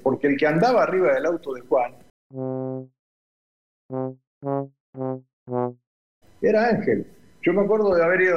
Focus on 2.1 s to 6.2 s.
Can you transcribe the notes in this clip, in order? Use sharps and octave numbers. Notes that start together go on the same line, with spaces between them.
C3
C3
C#3
C3
B2